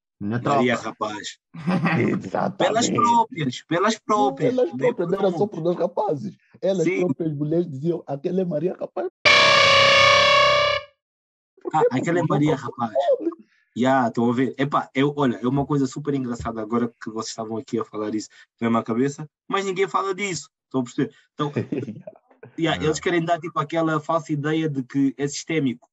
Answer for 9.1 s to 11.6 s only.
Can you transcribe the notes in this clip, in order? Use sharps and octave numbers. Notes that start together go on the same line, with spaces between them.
C#5 D5